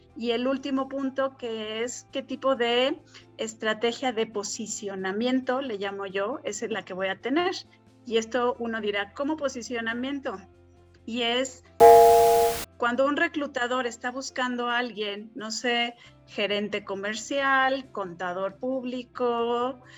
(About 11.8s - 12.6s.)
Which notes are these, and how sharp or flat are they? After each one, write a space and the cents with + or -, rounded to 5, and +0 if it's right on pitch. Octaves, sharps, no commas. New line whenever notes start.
A#4 +0 F5 -30 G#5 +0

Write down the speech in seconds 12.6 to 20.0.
cuando un reclutador está buscando a alguien, no sé, gerente comercial, contador público,